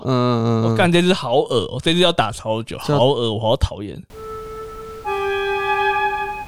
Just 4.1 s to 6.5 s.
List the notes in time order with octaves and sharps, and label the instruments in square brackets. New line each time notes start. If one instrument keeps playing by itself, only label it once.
[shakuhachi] A4
[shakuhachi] G4 [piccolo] G#5